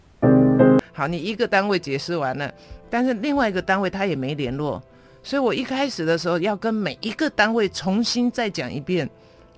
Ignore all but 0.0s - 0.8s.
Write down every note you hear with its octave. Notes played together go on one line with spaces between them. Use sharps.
C2 C3 D#3 G#3 C4 D5
C3 D#3 G#3 C4 C5